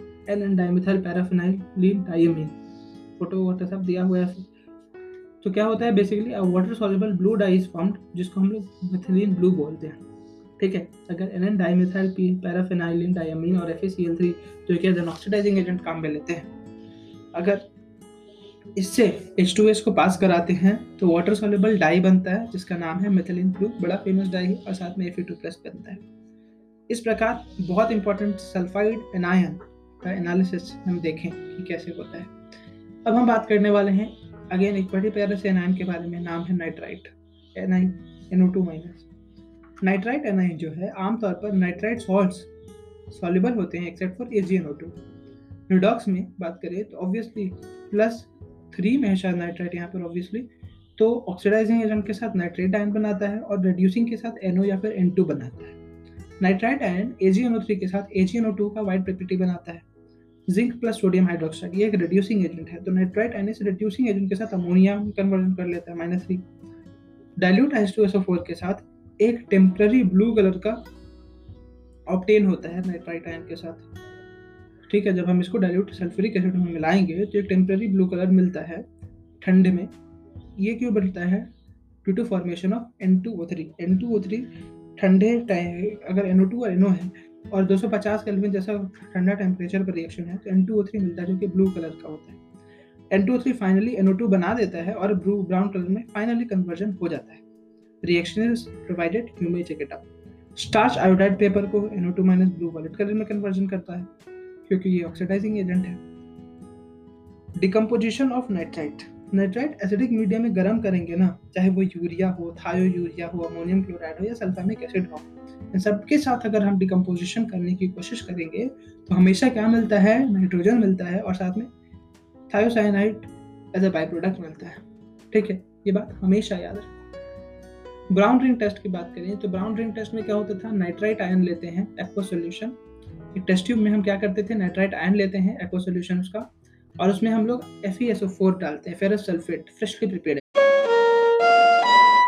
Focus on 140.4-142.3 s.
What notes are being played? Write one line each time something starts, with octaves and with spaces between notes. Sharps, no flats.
C#5
A#4
F5
B5